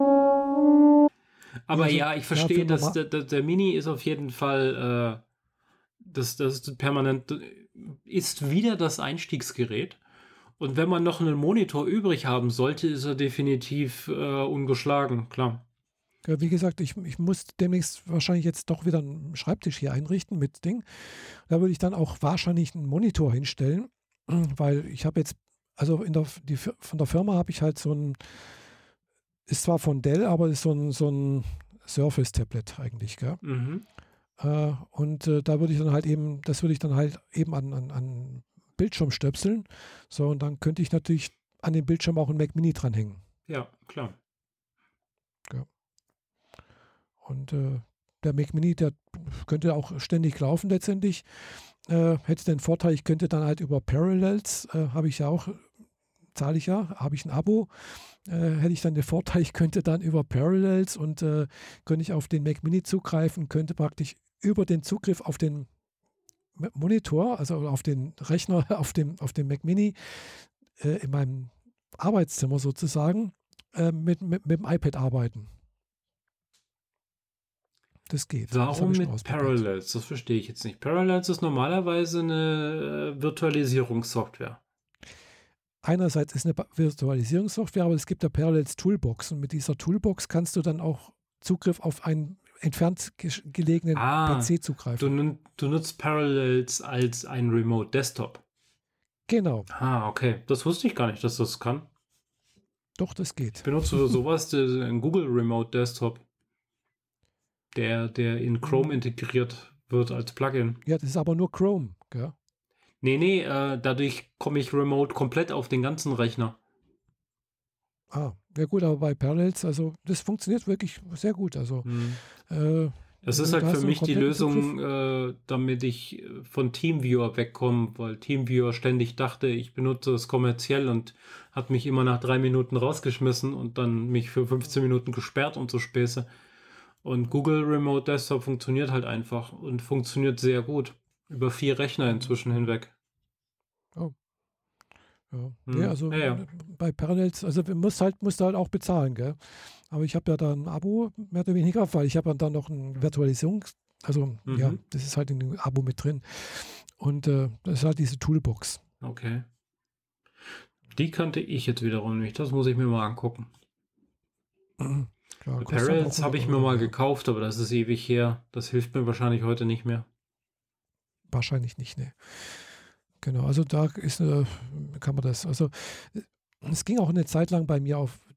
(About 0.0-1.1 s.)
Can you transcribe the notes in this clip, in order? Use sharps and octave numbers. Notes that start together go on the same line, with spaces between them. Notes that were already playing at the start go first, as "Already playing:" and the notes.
Already playing: C#4
D4